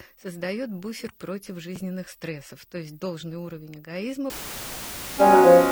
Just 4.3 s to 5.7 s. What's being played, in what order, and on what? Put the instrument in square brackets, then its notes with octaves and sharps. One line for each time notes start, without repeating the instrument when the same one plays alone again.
[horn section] B2 G#3 C#4 [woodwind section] G3
[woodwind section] F#3
F3